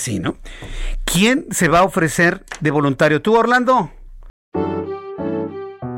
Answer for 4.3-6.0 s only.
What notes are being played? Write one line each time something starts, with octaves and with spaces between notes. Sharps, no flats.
F#2 E3 G3 D4 F#4 A4
G4
G2 E3 A3 C#4 A4
G4
B2